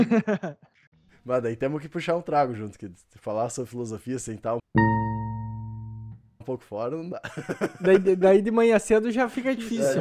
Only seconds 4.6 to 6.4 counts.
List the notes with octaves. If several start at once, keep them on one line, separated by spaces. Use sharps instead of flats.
C2 A2 A#5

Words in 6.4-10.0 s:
pouco fora não dá. Daí, daí de manhã cedo já fica difícil.